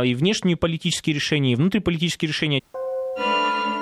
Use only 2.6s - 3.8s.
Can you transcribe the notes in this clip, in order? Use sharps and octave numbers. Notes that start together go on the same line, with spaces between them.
C5 F#5
A3 D4 B4 F6